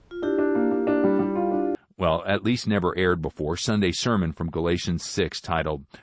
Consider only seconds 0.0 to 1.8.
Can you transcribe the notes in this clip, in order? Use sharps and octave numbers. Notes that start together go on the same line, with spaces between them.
F4
D4 E4 G4
D4
A#3
A#3
D4
G3
G3
F4
D4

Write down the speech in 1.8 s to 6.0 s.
well, at least never aired before, Sunday sermon from Galatians 6 titled,